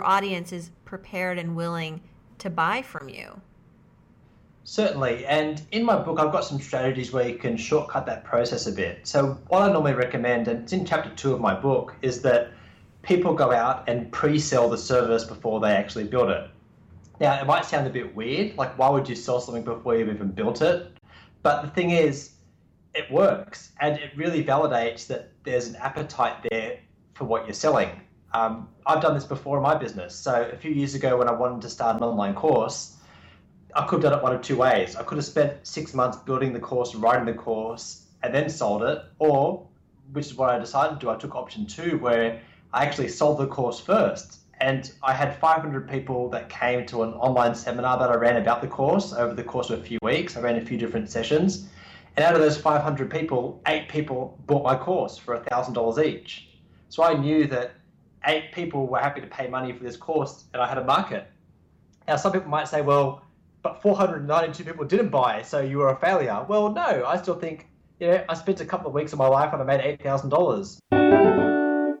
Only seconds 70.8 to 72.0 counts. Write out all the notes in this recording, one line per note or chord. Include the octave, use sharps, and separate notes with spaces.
D4 F#4
E4 G4
F#4 A4
D4 F#4